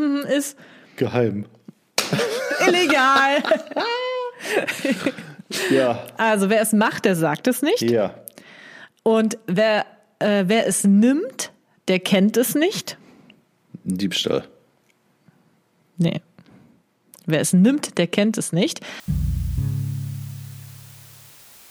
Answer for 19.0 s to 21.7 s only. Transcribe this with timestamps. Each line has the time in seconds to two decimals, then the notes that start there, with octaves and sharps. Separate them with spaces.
19.08 A#1 E2 D3 F#3
19.58 G#2 C#3